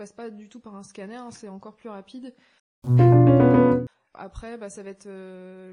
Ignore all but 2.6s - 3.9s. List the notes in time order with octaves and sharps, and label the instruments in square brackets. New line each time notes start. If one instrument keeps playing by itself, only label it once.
[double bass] B2
[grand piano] F4
D4
C#4
B3
B3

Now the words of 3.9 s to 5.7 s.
Après, bah, ça va être euh,